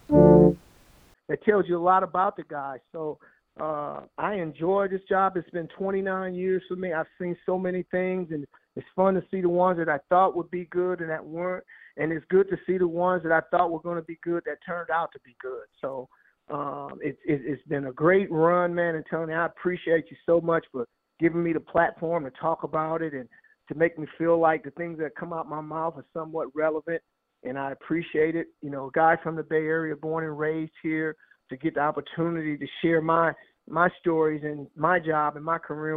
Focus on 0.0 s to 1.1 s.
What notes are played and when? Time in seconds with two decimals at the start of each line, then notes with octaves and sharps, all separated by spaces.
0.11 D2 D3 F3 D4